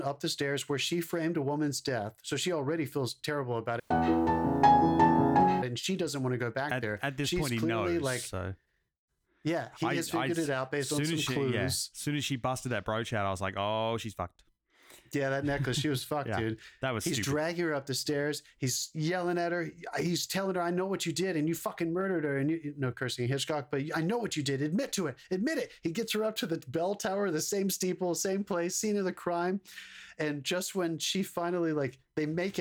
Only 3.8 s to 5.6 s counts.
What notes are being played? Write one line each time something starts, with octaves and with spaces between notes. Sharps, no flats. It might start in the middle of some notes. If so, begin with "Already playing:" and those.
E2 F#5
E3
E2 A5
C#3
E2 G#5
E3
E2 A5
C#3
F#3 G#5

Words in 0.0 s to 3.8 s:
up the stairs where she framed a woman's death. So she already feels terrible about